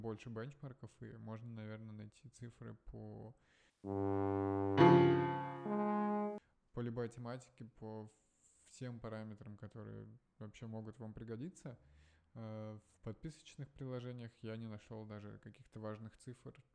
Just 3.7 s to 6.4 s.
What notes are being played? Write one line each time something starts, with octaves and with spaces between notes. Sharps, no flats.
G2
C#3 F3
G#3